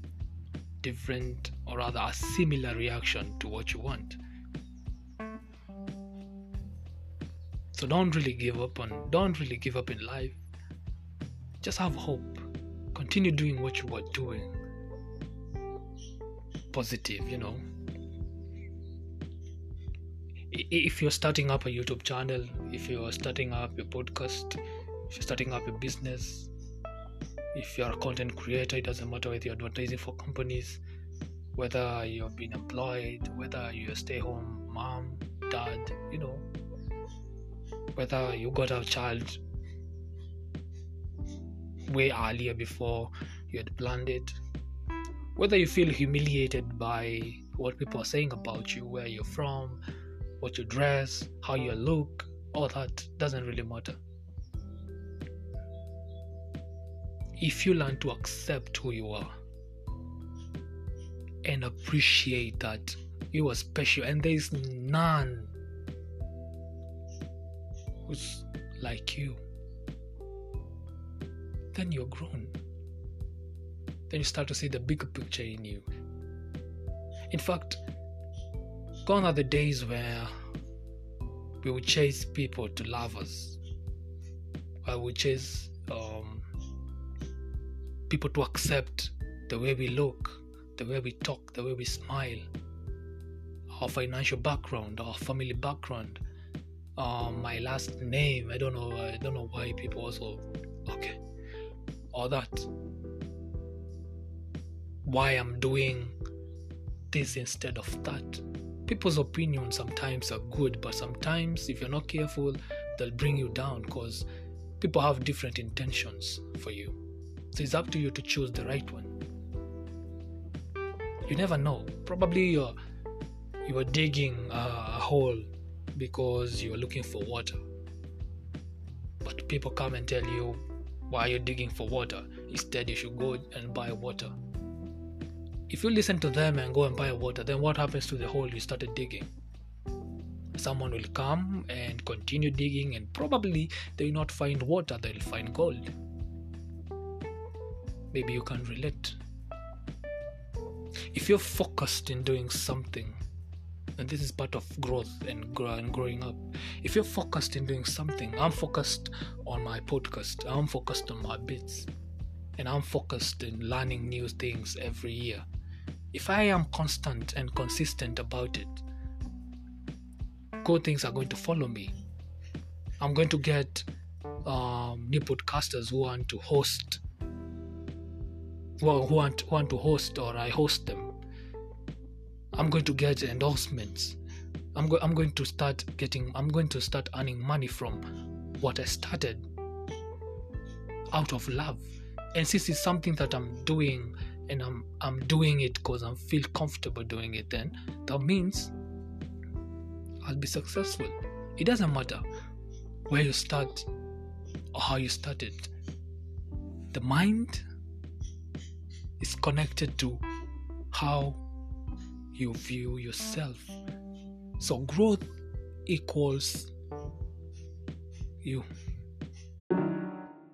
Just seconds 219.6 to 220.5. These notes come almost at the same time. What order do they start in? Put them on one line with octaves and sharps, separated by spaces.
F#3 D4 D#3 E4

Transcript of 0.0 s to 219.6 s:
different or rather a similar reaction to what you want. So don't really give up on don't really give up in life. Just have hope. Continue doing what you are doing. Positive, you know. If you're starting up a YouTube channel, if you're starting up your podcast, if you're starting up a business, if you're a content creator, it doesn't matter whether you're advertising for companies, whether you've been employed, whether you're a stay home mom, dad, you know, whether you got a child way earlier before you had planned it, whether you feel humiliated by what people are saying about you, where you're from, what you dress, how you look, all that doesn't really matter. If you learn to accept who you are and appreciate that you are special and there is none who's like you, then you're grown. Then you start to see the bigger picture in you. In fact, gone are the days where we would chase people to love us, where we chase um, people to accept the way we look, the way we talk, the way we smile, our financial background, our family background, um, my last name. I don't know. I don't know why people also okay, all that. Why I'm doing this instead of that. People's opinions sometimes are good, but sometimes if you're not careful, they'll bring you down because people have different intentions for you. So it's up to you to choose the right one. You never know. Probably you're you are digging a hole because you are looking for water. But people come and tell you why are you're digging for water. Instead, you should go and buy water. If you listen to them and go and buy water, then what happens to the hole you started digging? Someone will come and continue digging, and probably they will not find water, they'll find gold. Maybe you can relate. If you're focused in doing something, and this is part of growth and, grow, and growing up, if you're focused in doing something, I'm focused on my podcast, I'm focused on my bits, and I'm focused in learning new things every year. If I am constant and consistent about it, good things are going to follow me. I'm going to get um, new podcasters who want to host, well, who want, who want to host, or I host them. I'm going to get endorsements. I'm, go- I'm going to start getting. I'm going to start earning money from what I started out of love. And since it's something that I'm doing, and I'm I'm doing it because I feel comfortable doing it, then that means I'll be successful. It doesn't matter where you start or how you started. The mind is connected to how you view yourself. So growth equals you.